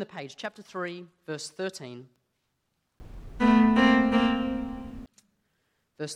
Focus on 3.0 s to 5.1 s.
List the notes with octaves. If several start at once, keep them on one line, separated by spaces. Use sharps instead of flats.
A3 B3
A#3 C4
A#3 C4